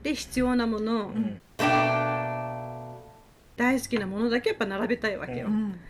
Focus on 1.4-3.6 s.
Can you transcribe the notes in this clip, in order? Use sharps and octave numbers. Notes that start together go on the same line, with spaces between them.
B2 A3 A#3 D4 G5